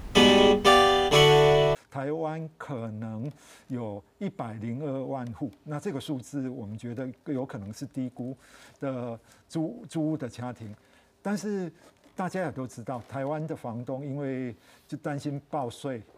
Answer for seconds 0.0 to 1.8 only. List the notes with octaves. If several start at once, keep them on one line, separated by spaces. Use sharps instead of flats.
G#2 B2 G3 B3 B5
B3 G4 D5 F5
D3 D4 E4 F#4 E5 F#5